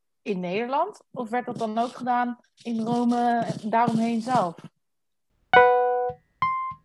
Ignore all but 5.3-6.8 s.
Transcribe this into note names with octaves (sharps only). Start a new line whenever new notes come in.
B4 F#5
C6